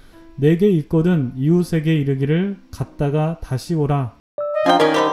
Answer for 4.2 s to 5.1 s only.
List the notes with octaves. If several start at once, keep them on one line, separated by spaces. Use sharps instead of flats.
D5 E6
D#5
F3 C#4 D4 G5 G#5 A#5
D#3 C#4 D#4 A#4 D5 G#5
D3 G3 G4 A#4 C5 D#5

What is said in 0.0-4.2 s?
내게 있거든 이웃에게 이르기를 갔다가 다시 오라.